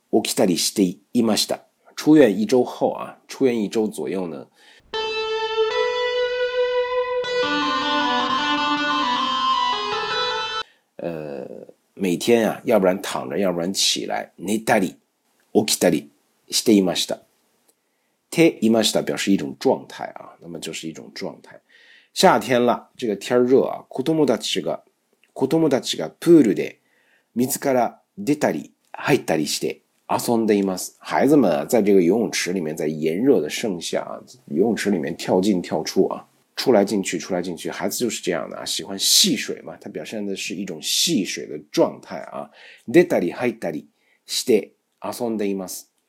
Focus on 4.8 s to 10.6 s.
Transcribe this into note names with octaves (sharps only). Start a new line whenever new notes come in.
A4
B4
B4
D4
C4
D4
B3
C4
C4
D4
D4
D4
C4
B3
C4
B3
G#4
A4
B4
A4